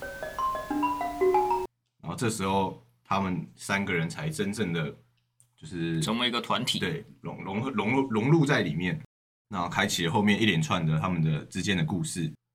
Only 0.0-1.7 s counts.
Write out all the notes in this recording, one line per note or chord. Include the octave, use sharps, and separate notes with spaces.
C#5
D#5
C6
D#5
D4
B5
F5
F#4
G#5
A#5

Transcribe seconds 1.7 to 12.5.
然后这时候他们三个人才真正的就是成为一个团体。对，融融融入融入在里面，然后开启了后面一连串的他们的之间的故事。